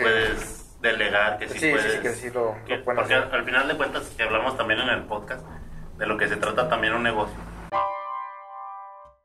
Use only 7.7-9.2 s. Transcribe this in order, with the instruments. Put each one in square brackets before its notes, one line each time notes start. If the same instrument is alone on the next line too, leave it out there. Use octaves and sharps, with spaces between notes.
[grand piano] D5 G5 B5 C6 D6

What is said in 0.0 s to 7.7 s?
puedes delegar, que sí, Sí, puedes... sí, que sí lo- que- lo porque hacer. al final de cuentas, que hablamos también en el podcast, de lo que se trata también un negocio.